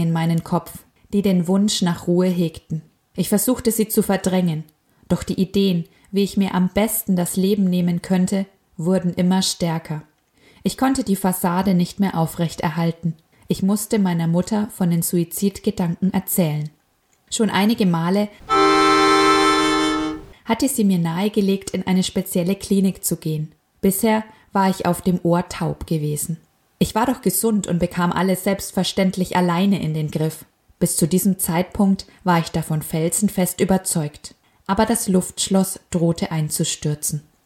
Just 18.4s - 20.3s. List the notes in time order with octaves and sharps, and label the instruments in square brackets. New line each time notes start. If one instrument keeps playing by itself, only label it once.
[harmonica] D#3 A4 [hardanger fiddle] G4 C6 [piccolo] E6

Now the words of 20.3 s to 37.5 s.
hatte sie mir nahegelegt, in eine spezielle Klinik zu gehen. Bisher war ich auf dem Ohr taub gewesen. Ich war doch gesund und bekam alles selbstverständlich alleine in den Griff. Bis zu diesem Zeitpunkt war ich davon felsenfest überzeugt. Aber das Luftschloss drohte einzustürzen.